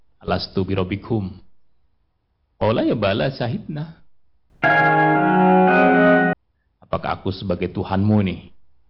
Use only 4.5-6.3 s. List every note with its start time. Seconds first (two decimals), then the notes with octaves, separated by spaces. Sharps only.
4.64 D#3 G#3 C#4 F5 G#5
5.16 F#3 C#4
5.67 F3 G#3 C4 D#5 F#5
5.94 D#5 F#5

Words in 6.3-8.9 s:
apakah aku sebagai Tuhanmu nih?